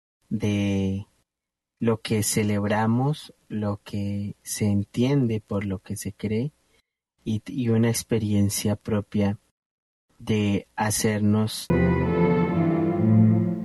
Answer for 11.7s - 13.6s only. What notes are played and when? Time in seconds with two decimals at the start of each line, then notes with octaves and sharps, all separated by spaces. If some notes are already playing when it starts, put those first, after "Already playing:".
Already playing: E2 C3 F3 B4
12.06 E2 D3 F3 A4
12.50 G2 E3 G3 F4
12.95 A2 F3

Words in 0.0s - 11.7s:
de lo que celebramos, lo que se entiende por lo que se cree y, una experiencia propia de hacernos